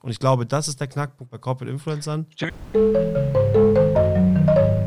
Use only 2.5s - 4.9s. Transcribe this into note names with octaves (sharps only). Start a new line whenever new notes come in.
G#3 A4
E3 C#5
C#3 C#5
G#2 C5
G#3 A4
D#3 C5
F#2 D#5
F#3
D#3
D#5
G#2 C#5